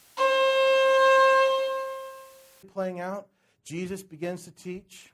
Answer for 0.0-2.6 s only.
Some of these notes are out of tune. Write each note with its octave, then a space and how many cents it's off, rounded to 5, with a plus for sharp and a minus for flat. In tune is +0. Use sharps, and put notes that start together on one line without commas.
C5 +30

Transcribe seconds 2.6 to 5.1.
playing out? Jesus begins to teach